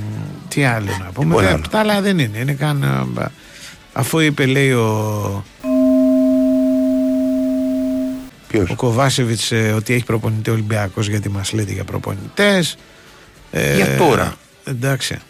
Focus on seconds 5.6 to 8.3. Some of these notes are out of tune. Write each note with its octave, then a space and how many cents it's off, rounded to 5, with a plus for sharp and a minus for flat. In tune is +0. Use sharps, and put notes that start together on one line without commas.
C4 +0 D#5 +30